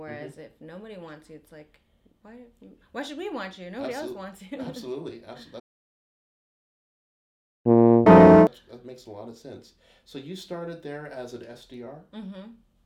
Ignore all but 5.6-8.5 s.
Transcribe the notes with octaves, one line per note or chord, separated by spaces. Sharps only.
A#2
F#2 F3 G3 A3 D#4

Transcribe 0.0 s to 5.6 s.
Whereas if nobody wants you, it's like, why? Why should we want you? Nobody else wants you. Absolutely, absolutely.